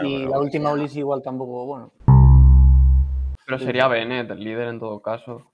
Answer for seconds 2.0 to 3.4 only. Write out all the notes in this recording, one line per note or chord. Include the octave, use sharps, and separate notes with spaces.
C2